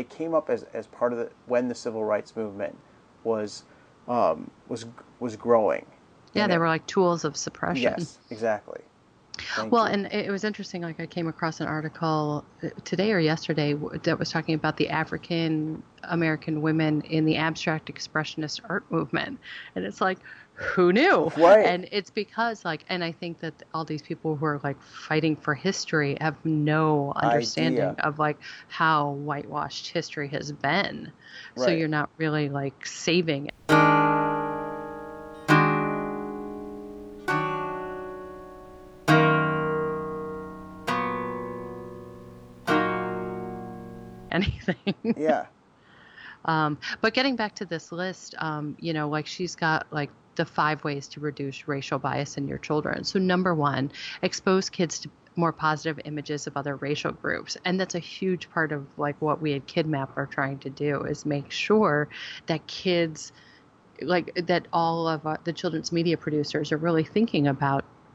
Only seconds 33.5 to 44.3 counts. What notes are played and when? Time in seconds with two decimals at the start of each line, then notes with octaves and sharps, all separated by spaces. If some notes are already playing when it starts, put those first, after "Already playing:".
33.69 D#3 G#3 D4
35.48 D#3 G#3 D4 F#4
37.28 D#3 F#3 D4 F#4
39.08 F#2 D#3 A#3
40.87 A#2 F#3 B3
42.67 A#2 F#3 A#3 D#4 F#4